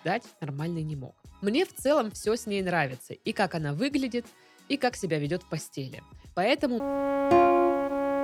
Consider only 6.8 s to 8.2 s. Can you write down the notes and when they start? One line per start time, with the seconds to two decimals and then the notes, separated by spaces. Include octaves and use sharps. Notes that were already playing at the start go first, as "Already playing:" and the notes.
Already playing: C#4
7.31 F4
7.90 C#4